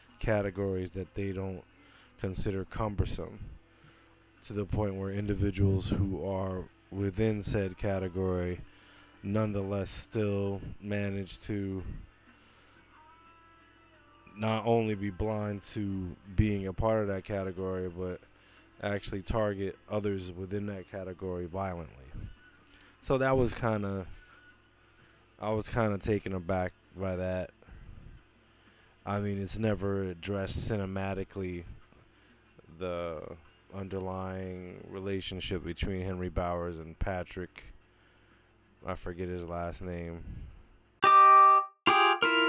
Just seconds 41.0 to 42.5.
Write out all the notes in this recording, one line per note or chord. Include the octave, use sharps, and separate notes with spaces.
G4 D#5 D6
F4 G4 G#4 G5
E4 F4 A#4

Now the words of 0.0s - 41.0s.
categories that they don't consider cumbersome to the point where individuals who are within said category nonetheless still manage to not only be blind to being a part of that category, but actually target others within that category violently. So that was kind of, I was kind of taken aback by that. I mean, it's never addressed cinematically the underlying relationship between Henry Bowers and Patrick. I forget his last name.